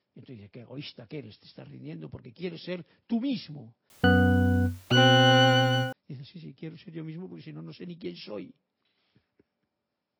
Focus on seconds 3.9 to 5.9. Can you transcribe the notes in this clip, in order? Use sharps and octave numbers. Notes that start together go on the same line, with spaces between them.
F#2 B3 F#6
B2 C4 F#6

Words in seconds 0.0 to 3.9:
Entonces dice, qué egoísta que eres, te estás rindiendo porque quieres ser tú mismo.